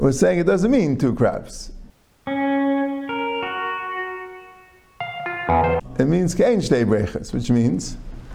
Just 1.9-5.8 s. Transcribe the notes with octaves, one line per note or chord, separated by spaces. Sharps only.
C#4
A#4
F#4
F5
F4
E2
C5